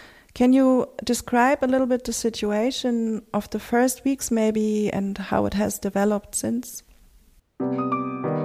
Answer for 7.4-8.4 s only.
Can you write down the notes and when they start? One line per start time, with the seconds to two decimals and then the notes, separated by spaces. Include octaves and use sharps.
7.60 C3 G3 B3
7.78 D#6
7.92 D6
8.24 D#3 G3 B3